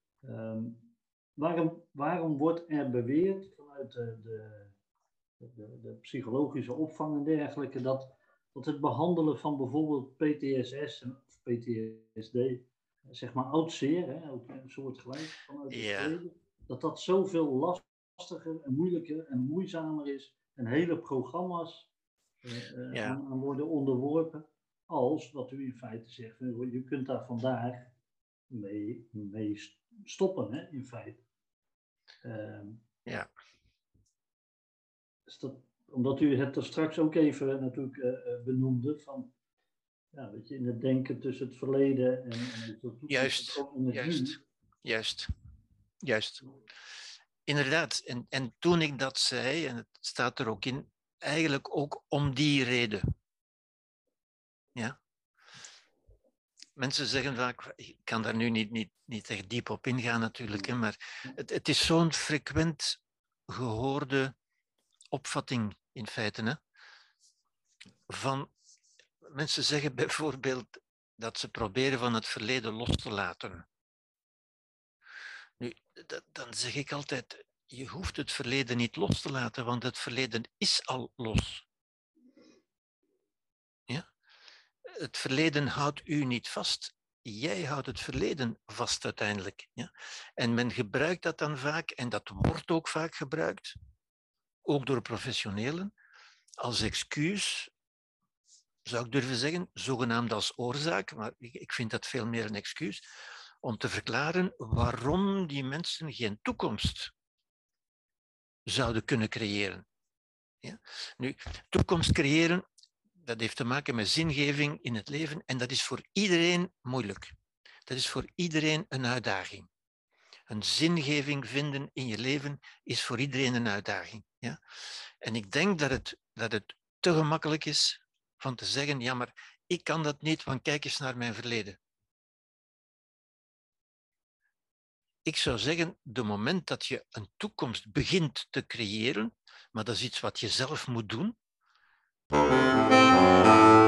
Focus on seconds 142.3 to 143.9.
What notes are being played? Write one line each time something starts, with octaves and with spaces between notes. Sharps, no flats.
D2
C3
A2
C4
F#2
A2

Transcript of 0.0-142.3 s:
ehm, waarom, waarom wordt er beweerd vanuit de, de, de, de psychologische opvang en dergelijke dat, dat het behandelen van bijvoorbeeld PTSS en- of PTSD, zeg maar oud zeer, hè, ook een soort gelijk vanuit het verleden, dat dat zoveel lastiger en moeilijker en moeizamer is en hele programma's eh, eh, aan worden onderworpen, als wat u in feite zegt. Je kunt daar vandaag mee, mee stoppen, hè, in feite. Ehm, ja. is dat, omdat u het er straks ook even natuurlijk eh, eh, benoemde, van ja, weet je, in het denken tussen het verleden en, en het toekomst Juist, het nu. Juist, juist, juist. inderdaad. En, en toen ik dat zei, en het staat er ook in, eigenlijk ook om die reden. Ja. Mensen zeggen vaak, ik kan daar nu niet, niet, niet echt diep op ingaan natuurlijk, hè, maar het, het is zo'n frequent gehoorde opvatting in feite. Hè, van, mensen zeggen bijvoorbeeld dat ze proberen van het verleden los te laten. Nu, dan zeg ik altijd, je hoeft het verleden niet los te laten, want het verleden is al los. Ja? Het verleden houdt u niet vast. Jij houdt het verleden vast uiteindelijk. Ja? En men gebruikt dat dan vaak, en dat wordt ook vaak gebruikt, ook door professionelen, als excuus, zou ik durven zeggen, zogenaamd als oorzaak, maar ik vind dat veel meer een excuus, om te verklaren waarom die mensen geen toekomst zouden kunnen creëren. Ja? Nu, toekomst creëren, dat heeft te maken met zingeving in het leven en dat is voor iedereen moeilijk. Dat is voor iedereen een uitdaging. Een zingeving vinden in je leven is voor iedereen een uitdaging. Ja? En ik denk dat het, dat het te gemakkelijk is van te zeggen, ja, maar ik kan dat niet, want kijk eens naar mijn verleden. Ik zou zeggen, de moment dat je een toekomst begint te creëren, maar dat is iets wat je zelf moet doen,